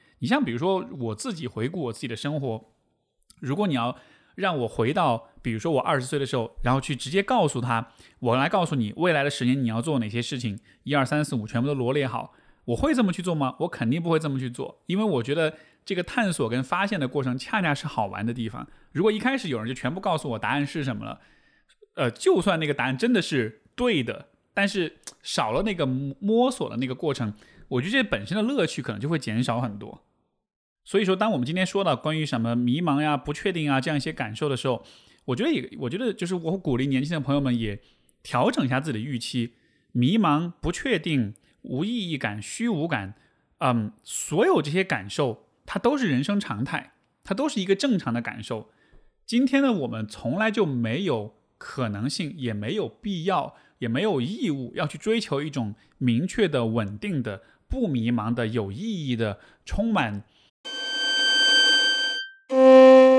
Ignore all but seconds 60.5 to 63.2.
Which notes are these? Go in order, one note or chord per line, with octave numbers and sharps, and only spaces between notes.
G6
C4